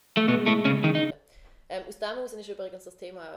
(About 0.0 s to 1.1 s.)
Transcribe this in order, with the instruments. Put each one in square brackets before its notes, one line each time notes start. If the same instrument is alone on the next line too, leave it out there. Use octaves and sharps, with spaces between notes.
[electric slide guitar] A3
[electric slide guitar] B2 B3 [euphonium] G#3
[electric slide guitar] A2 A3
C#3 C#4
D#3 D#4
D#4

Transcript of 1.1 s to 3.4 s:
kann. Ähm, aus dem heraus ist übrigens das Thema